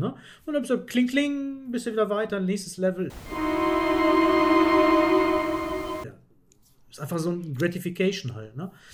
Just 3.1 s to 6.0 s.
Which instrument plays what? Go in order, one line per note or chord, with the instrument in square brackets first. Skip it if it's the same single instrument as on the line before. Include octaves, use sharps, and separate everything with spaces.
[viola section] D#4 E4 F#4 D#5 C6